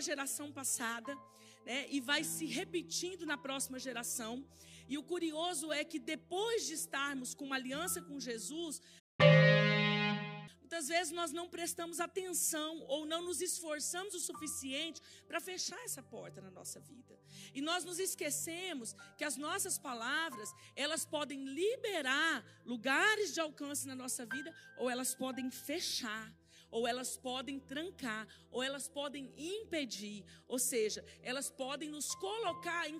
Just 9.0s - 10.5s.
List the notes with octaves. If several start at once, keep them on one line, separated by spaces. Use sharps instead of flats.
D#3 G#3 C5 D5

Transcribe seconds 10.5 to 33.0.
muitas vezes nós não prestamos atenção ou não nos esforçamos o suficiente para fechar essa porta na nossa vida. E nós nos esquecemos que as nossas palavras, elas podem liberar lugares de alcance na nossa vida ou elas podem fechar ou elas podem trancar, ou elas podem impedir, ou seja, elas podem nos colocar em